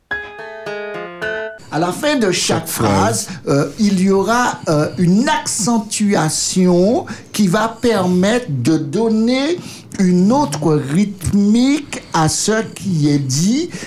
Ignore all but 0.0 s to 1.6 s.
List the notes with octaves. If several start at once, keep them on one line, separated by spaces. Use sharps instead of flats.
G#4 G#6
A3
G#3
F3
A3 F#6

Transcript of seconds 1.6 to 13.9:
À la fin de chaque, phrase, euh, il y aura euh, une accentuation qui va permettre de donner une autre rythmique à ce qui est dit